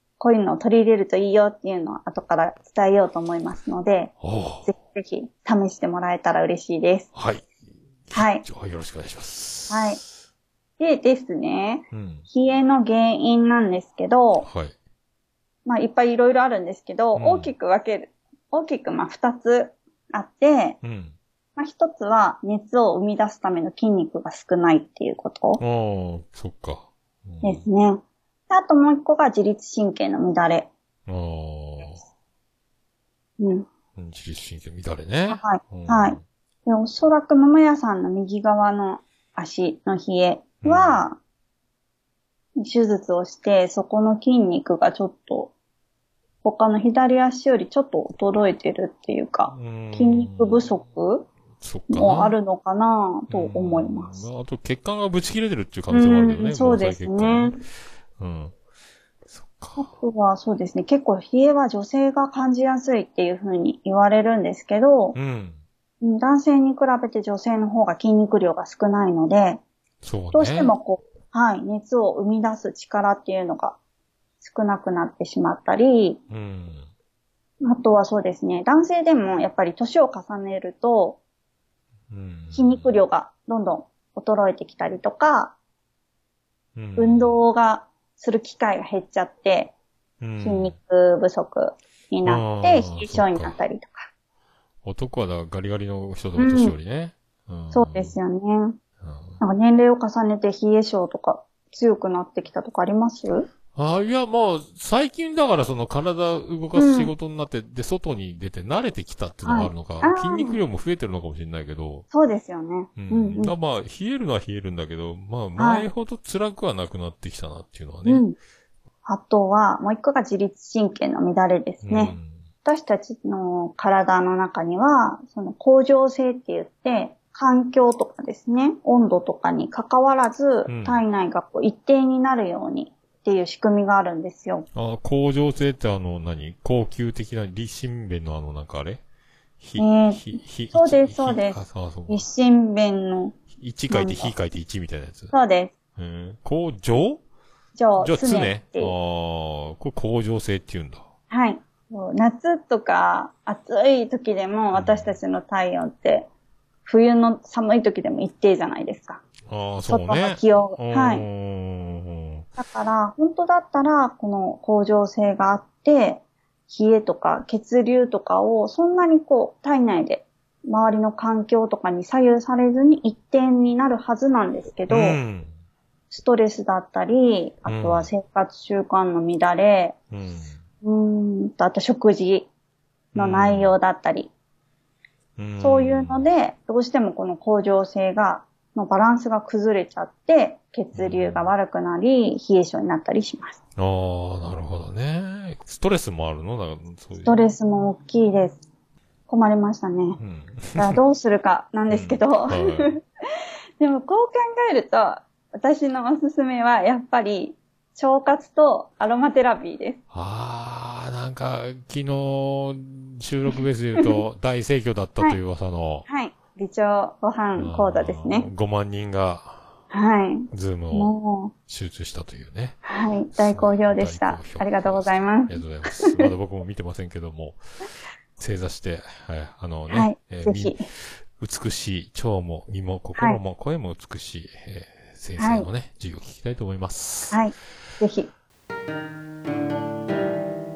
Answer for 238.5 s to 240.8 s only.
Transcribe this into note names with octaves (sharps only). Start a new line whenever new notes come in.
A#4
D#3
A2 D3
D4
D#3 E3 G3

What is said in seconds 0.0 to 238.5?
こういうのを取り入れるといいよっていうのを後から伝えようと思いますので、ぜひぜひ試してもらえたら嬉しいです。はい。はい。よろしくお願いします。はい。でですね、うん。冷えの原因なんですけど、はい。まあいっぱいいろいろあるんですけど、うん大きく分ける。大きくまあ二つあって、うん。まあ一つは熱を生み出すための筋肉が少ないっていうことああ、そっか。うんですね。であともう一個が自律神経の乱れ。ああ。うん。うん自律神経乱れね。はい。うんはい。でおそらく桃屋さんの右側の足の冷えは、手術をして、そこの筋肉がちょっと、他の左足よりちょっと衰えてるっていうか、うん筋肉不足もあるのかなと思います。うんあと血管がぶち切れてるっていう可能性もあるけどね。うんそうですねうん。そっあか。とはそうですね、結構冷えは女性が感じやすいっていうふうに言われるんですけど、うん。うん男性に比べて女性の方が筋肉量が少ないので、そうね。どうしてもこう、はい、熱を生み出す力っていうのが少なくなってしまったり、うん。あとはそうですね、男性でもやっぱり年を重ねるとうん。筋肉量がどんどん衰えてきたりとか、うん、運動がする機会が減っちゃって、うん、筋肉不足になって、冷え性になったりとか。男はだガリガリの人とか年寄りね。うんそうですよね。うんなんか年齢を重ねて冷え性とか強くなってきたとかあります？あいや、もう、最近だからその体動かす仕事になって、で、外に出て慣れてきたっていうのがあるのか、はい筋肉量も増えてるのかもしれないけど、そうですよね。う。うんんうんだまあ、冷えるのは冷えるんだけど、まあ、はい前ほど辛くはなくなってきたなっていうのはね。うん。あとは、もう一個が自律神経の乱れですね。私たちの体の中には、その恒常性って言って、環境とかですね、温度とかに関わらずうん、体内がこう一定になるようにっていう仕組みがあるんですよ。あ、恒常性ってあの何、高級的な立身弁のあのなんかあれ？ひ、えーひ、ひ、そうですひそうです。立身弁の、1書いて、ひ書いて1みたいなやつ。そうです。うん。恒常？じゃあ、じゃあ、常常？ああこれ恒常性って言うんだ。はい。夏とか暑い時でも私たちの体温って、冬の寒い時でも一定じゃないですか。ああ、そう外のね。気温。うはい。んだから、本当だったら、この恒常性があって、冷えとか血流とかをそんなにこう、体内で周りの環境とかに左右されずに一定になるはずなんですけど、うん。ストレスだったり、あとは生活習慣の乱れ、うん。うーんと、あと食事の内容だったり、うんそういうので、どうしてもこの恒常性がのバランスが崩れちゃって、血流が悪くなり、冷え性になったりします。ああ、なるほどね。ストレスもあるの？だからそういうストレスも大きいです。困りましたね。うん。だからどうするかなんですけど、はいでもこう考えると、私のおすすめはやっぱり、腸活とアロマテラピーです。ああ、なんか、昨日、収録ベースで言うと、大盛況だったという噂の、はい。微腸ご飯講座ですね。5万人が、はい。ズームを集中したというね。はい。大好評でしたありがとうございます。ありがとうございます。まだ僕も見てませんけども、正座して、はい、あのね、はい。えーぜひ。み美しい、腸も身も心も声も美しい、えー先生のね、授業を聞きたいと思います。はい。ぜひ。